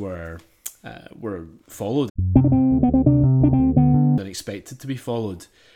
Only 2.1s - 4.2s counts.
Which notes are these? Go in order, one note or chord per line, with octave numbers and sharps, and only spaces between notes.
F#2
C3 C4
D4
C3 C4
D2
B3
D2
C4
C3 D4
C3
D2 D4
C4
D2
D3 B3
D3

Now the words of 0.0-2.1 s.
were uh, were followed